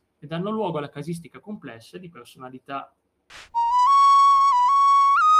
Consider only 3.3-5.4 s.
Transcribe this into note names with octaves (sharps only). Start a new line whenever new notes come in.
A#5
B5
C#6
B5
C#6
F6
D#6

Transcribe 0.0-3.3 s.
e danno luogo alla casistica complessa di personalità.